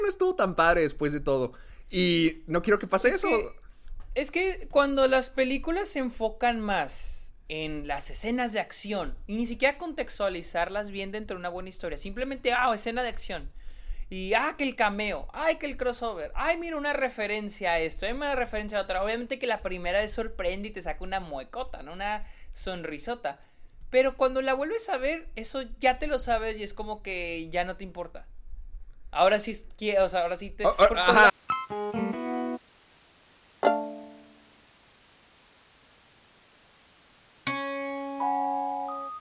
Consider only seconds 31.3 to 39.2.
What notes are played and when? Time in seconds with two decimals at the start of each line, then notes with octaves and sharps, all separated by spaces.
31.50 C6 E6
31.70 G#3 G#4
31.94 G3 A3 A#3
32.13 B3 E4 F#4
33.63 A3 D4 F5
37.47 C#4
38.20 F#5 G#5 B5
38.89 D#6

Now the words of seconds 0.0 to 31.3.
No estuvo tan padre después de todo. Y no quiero que pase eso. es que cuando las películas se enfocan más en las escenas de acción y ni siquiera contextualizarlas bien dentro de una buena historia. Simplemente, ah, escena de acción. Y, ah, que el cameo, ay, que el crossover, ay, mira una referencia a esto, hay una referencia a otra. Obviamente que la primera vez sorprende y te saca una muecota, ¿no? Una sonrisota. Pero cuando la vuelves a ver, eso ya te lo sabes y es como que ya no te importa. Ahora sí, o sea, ahora sí te...